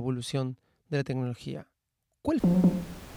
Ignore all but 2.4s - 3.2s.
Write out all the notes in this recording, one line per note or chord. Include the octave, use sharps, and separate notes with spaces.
F3
F#3
F3